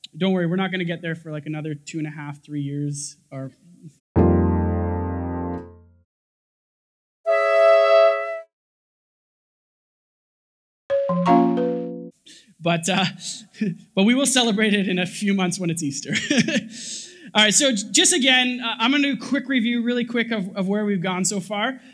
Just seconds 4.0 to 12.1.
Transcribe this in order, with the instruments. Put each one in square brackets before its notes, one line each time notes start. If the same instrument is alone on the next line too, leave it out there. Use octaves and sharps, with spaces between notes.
[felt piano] F2 D#3 G3 A#3 F4
[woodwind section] G#4 C#5 E5
[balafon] C#5
F3
A#3 C#4 F4 F5 A#5 C#6
B4